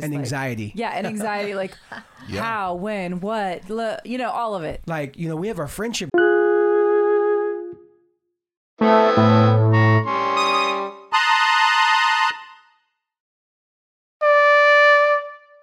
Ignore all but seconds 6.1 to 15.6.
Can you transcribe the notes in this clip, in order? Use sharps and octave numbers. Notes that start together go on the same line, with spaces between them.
F4 G#4 F#6
A3 B3 C4 E4
A2
A#5 C#6
G3 C#4 C6
D#6
A5 A#5 C6 D#6 F#6
D5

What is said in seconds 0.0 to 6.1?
And like- anxiety. Yeah. And anxiety. Like Yeah. how, when, what, look, you know, all of it. Like, you know, we have our friendship.